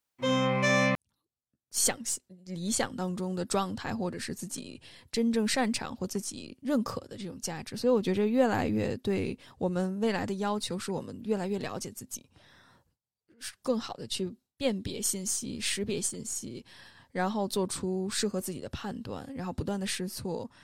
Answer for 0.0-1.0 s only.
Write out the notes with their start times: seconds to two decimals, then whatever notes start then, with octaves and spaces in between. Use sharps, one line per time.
0.23 C3 G3 C4 C5
0.63 D5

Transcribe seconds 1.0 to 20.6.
想理想当中的状态，或者是自己真正擅长或自己认可的这种价值，所以我觉得越来越对我们未来的要求，是我们越来越了解自己，更好的去辨别信息、识别信息，然后做出适合自己的判断，然后不断的试错